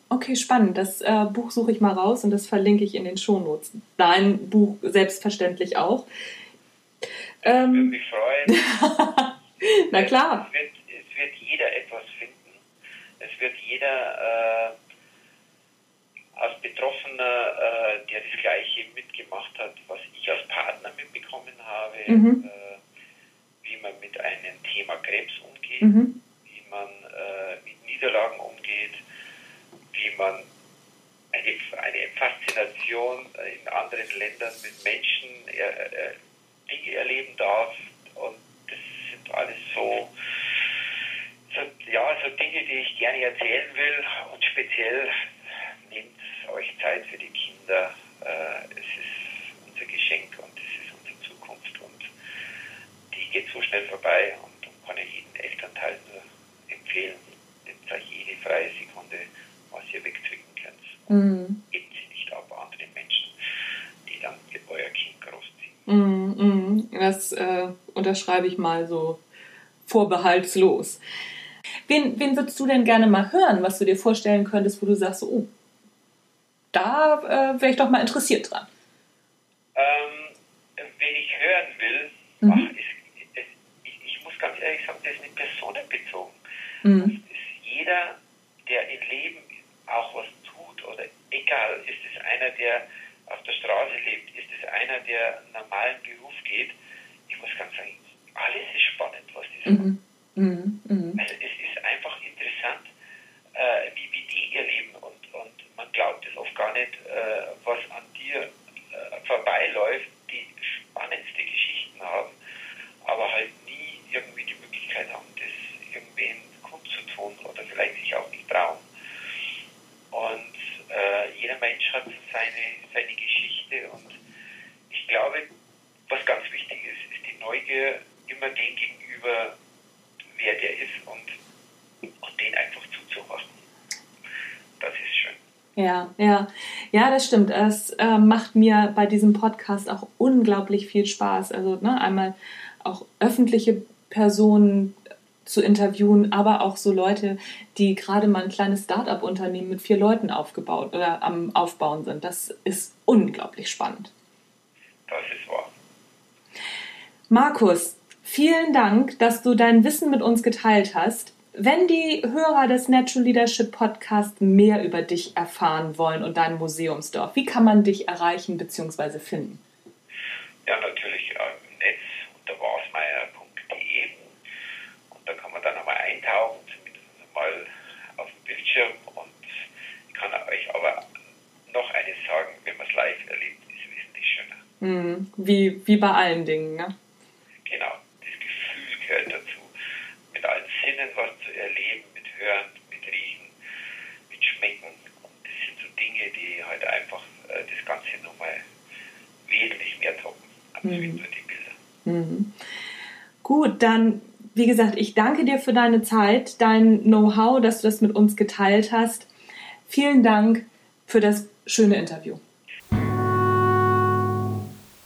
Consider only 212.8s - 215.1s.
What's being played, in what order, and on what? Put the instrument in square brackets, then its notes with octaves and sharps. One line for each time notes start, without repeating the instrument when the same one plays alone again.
[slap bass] G#2 B2 D3 [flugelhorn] F#4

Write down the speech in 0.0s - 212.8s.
Okay, spannend. Das äh, Buch suche ich mal raus und das verlinke ich in den Shownotes. Dein Buch selbstverständlich auch. Würde Ähm, mich freuen. na klar. Es wird, es wird jeder etwas finden. Es wird jeder äh, als Betroffener, äh, der das Gleiche mitgemacht hat, was ich als Partner mitbekommen habe, Mhm. äh, wie man mit einem Thema Krebs umgeht, Mhm. wie man äh, mit Niederlagen umgeht, wie man eine, eine Faszination in anderen Ländern mit Menschen äh, äh, Dinge erleben darf. Und das sind alles so, so, ja, so Dinge, die ich gerne erzählen will. Und speziell nehmt euch Zeit für die Kinder. Äh, es ist unser Geschenk und es ist unsere Zukunft. Und die geht so schnell vorbei. Und darum kann ich jeden Elternteil nur empfehlen, nehmt euch jede freie Sekunde, ihr wegzwicken könnt. Mhm. Gebt sie nicht ab anderen Menschen, die dann euer Kind großziehen. Mhm. Mhm. Das äh, unterschreibe ich mal so vorbehaltslos. Wen, wen würdest du denn gerne mal hören, was du dir vorstellen könntest, wo du sagst, oh, da äh, wäre ich doch mal interessiert dran. Ähm, wen ich hören will, Mhm. ach, ist, ist, ich, ich muss ganz ehrlich sagen, das ist nicht personenbezogen. Mhm. Das ist jeder, der im Leben auch was tut oder egal, ist es einer, der auf der Straße lebt, ist es einer, der einen normalen Beruf geht, ich muss ganz sagen, alles ist spannend, was die sagen. Mhm. Mhm. Also es ist einfach interessant, äh, wie, wie die ihr Leben und, und man glaubt es oft gar nicht, äh, was an dir äh, vorbeiläuft, die spannendste Geschichten haben, aber halt nie irgendwie die Möglichkeit haben, das irgendwen kundzutun oder vielleicht sich auch nicht trauen. Und äh, jeder Mensch hat seine, seine Geschichte und ich glaube, was ganz wichtig ist, ist die Neugier immer dem gegenüber, wer der ist und, und den einfach zuzumachen. Das ist schön. Ja, ja, ja, das stimmt. Es äh, macht mir bei diesem Podcast auch unglaublich viel Spaß. Also ne, einmal auch öffentliche Personen zu interviewen, aber auch so Leute, die gerade mal ein kleines Start-up-Unternehmen mit vier Leuten aufgebaut oder am Aufbauen sind. Das ist unglaublich spannend. Das ist wahr. Markus, vielen Dank, dass du dein Wissen mit uns geteilt hast. Wenn die Hörer des Natural Leadership Podcast mehr über dich erfahren wollen und dein Museumsdorf, wie kann man dich erreichen bzw. finden? Ja, natürlich äh, im Netz unter wasmeier.de und da kann man zumindest mal auf dem Bildschirm und ich kann euch aber noch eines sagen, wenn man es live erlebt, ist es wesentlich schöner. Mhm. Wie, wie bei allen Dingen, ne? Genau, das Gefühl gehört dazu, mit allen Sinnen was zu erleben, mit Hören, mit Riechen, mit Schmecken. Und das sind so Dinge, die halt einfach äh, das Ganze nochmal wesentlich mehr toppen, als mhm. nur die Bilder. Mhm. Gut, dann, wie gesagt, ich danke dir für deine Zeit, dein Know-how, dass du das mit uns geteilt hast. Vielen Dank für das schöne Interview.